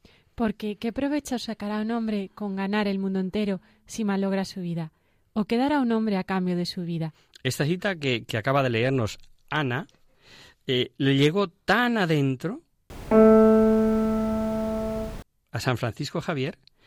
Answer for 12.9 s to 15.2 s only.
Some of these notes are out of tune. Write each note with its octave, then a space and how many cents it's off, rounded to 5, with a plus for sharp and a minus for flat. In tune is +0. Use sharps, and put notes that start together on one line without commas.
A3 -5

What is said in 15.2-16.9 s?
a San Francisco Javier